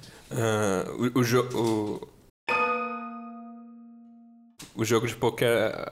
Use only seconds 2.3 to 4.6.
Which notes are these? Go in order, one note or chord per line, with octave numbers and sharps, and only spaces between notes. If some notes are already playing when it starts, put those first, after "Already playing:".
A#3 B4 A5 D#6 D#7